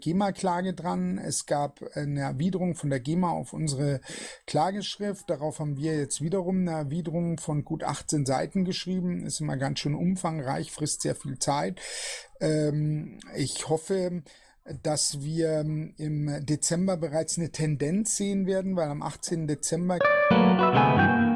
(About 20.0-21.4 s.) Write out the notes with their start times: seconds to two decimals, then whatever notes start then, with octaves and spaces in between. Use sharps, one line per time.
20.01 C#5 D5
20.31 F#3 A3 A#3 F#4 B4
20.59 F#4 B4 E5
20.73 D2 C3 G#3 A3 B3 G#5
20.96 G2 E3 F#4 G5
21.08 A#3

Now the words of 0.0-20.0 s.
GEMA-Klage dran. Es gab eine Erwiderung von der GEMA auf unsere Klageschrift. Darauf haben wir jetzt wiederum eine Erwiderung von gut 18 Seiten geschrieben. Ist immer ganz schön umfangreich, frisst sehr viel Zeit. Ähm, ich hoffe, dass wir im Dezember bereits eine Tendenz sehen werden, weil am 18. Dezember